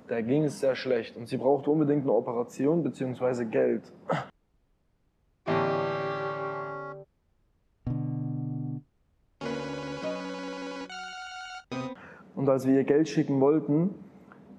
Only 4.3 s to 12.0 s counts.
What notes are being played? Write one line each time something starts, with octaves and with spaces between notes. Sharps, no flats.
A1 D3 B3 C#4 G4 D#5
B2 D3
D2 A#3 C#4 D4 B4
F#3 D#5
F#5 F6
C3 B3 C4 D#6